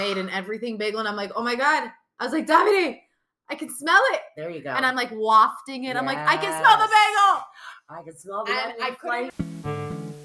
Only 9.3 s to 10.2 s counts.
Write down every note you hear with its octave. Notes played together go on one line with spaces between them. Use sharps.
E3 G#3 C#4
G#2 D3
E3 G#3 C#4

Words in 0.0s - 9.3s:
made an everything bagel and I'm like, oh my God. I was like, Davide, I can smell it. There you go. And I'm like wafting it. I'm like, I can smell the bagel. I can smell the And I couldn't flakes.